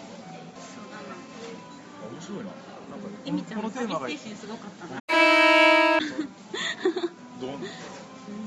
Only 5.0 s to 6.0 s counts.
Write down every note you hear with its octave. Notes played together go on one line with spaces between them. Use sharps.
D#4 E4